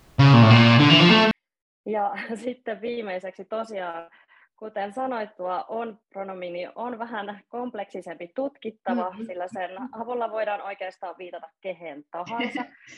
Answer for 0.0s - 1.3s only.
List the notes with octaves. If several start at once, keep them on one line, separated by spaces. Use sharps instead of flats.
C#3
A#2
A2
A#2
D3
E3
F3
A3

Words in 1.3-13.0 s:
Ja sitten viimeiseksi tosiaan kuten sanoittua, on pronomini on vähän kompleksisempi tutkittava, mm-hmm. sillä sen avulla voidaan oikeastaan viitata kehen tahansa.